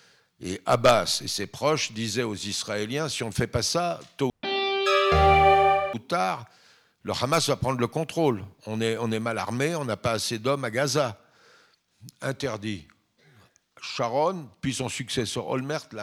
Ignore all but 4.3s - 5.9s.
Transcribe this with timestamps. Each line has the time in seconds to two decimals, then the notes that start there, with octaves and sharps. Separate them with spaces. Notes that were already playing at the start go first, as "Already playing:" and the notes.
4.44 G4
4.86 D5 D#6 E6 G#6
5.12 D#2 F5 G5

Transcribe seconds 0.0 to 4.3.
Et Abbas et ses proches disaient aux Israéliens, si on ne fait pas ça, tôt